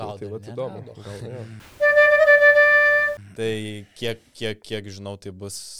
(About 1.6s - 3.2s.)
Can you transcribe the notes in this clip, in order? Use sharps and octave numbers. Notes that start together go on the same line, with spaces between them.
D5
D5
D5
D#5
D5
D5
D5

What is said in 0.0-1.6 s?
gal Tai va įdomu. nerado. Gal, ne.